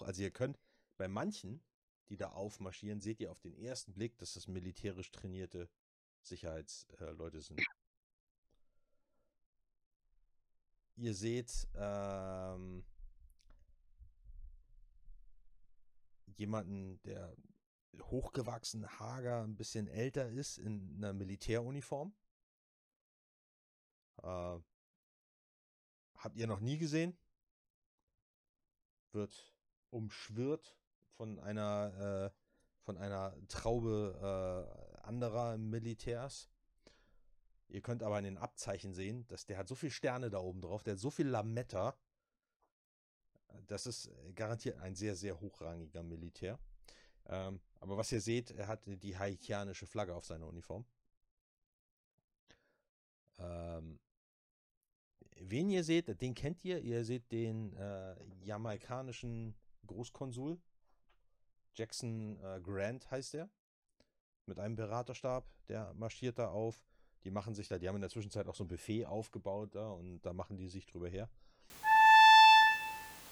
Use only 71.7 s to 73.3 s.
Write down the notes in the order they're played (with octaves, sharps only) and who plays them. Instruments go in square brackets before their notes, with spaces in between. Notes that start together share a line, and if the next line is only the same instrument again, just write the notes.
[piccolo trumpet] A5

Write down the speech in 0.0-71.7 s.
Also ihr könnt bei manchen, die da aufmarschieren, seht ihr auf den ersten Blick, dass das militärisch trainierte Sicherheitsleute sind. Ihr seht ähm, jemanden, der hochgewachsen, hager, ein bisschen älter ist, in einer Militäruniform. Äh, habt ihr noch nie gesehen? Wird umschwirrt von einer, äh, von einer Traube äh, anderer Militärs. Ihr könnt aber in den Abzeichen sehen, dass der hat so viele Sterne da oben drauf, der hat so viel Lametta. Das ist garantiert ein sehr, sehr hochrangiger Militär. Ähm, Aber was ihr seht, er hat die haitianische Flagge auf seiner Uniform. Ähm, wen ihr seht, den kennt ihr. Ihr seht den äh, jamaikanischen Großkonsul. Jackson äh, Grant heißt er. Mit einem Beraterstab. Der marschiert da auf. Die machen sich da, die haben in der Zwischenzeit auch so ein Buffet aufgebaut da und da machen die sich drüber her.